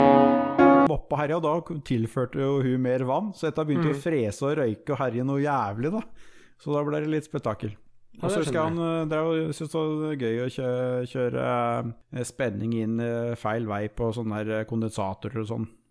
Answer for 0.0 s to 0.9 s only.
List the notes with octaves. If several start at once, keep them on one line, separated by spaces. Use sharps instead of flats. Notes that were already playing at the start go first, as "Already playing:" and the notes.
Already playing: C#3 B3 D#4
C#4 F4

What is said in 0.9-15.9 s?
moppa herja, og da tilførte jo hun mer vann. Så dette begynte Mm. å frese og røyke og herje noe jævlig, da. Så da ble det litt spetakkel. Og så husker jeg han eh, drev og syntes det var gøy å kjøre, kjøre eh, spenning inn eh, feil vei på sånne kondensatorer og sånn.